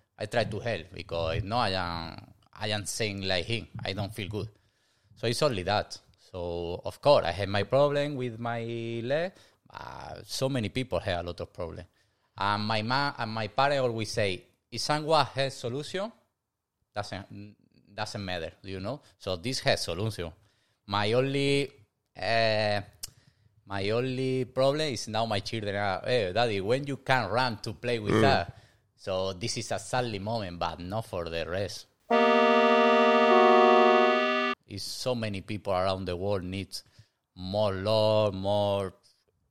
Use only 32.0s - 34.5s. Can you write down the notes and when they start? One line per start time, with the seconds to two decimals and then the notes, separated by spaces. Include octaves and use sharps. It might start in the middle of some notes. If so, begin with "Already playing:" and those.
32.11 A#3 B3 G4 D#5
33.29 F#4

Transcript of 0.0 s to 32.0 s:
I try to help because no, I am I am saying like him. I don't feel good. So it's only that. So of course I have my problem with my leg. uh, so many people have a lot of problem. And my ma and my parents always say, if someone has solution, doesn't doesn't matter, Do you know. So this has solution. My only uh, my only problem is now my children are, hey, daddy, when you can run to play with that. So this is a sadly moment, but not for the rest.